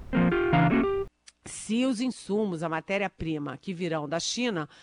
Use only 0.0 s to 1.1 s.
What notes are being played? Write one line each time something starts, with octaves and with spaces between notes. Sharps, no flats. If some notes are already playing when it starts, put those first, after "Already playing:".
F3 A#3 C4
F4 G4
C#3 E3 D4 F5 A#5
F#3 A3 A#3 C#4 F#4
G4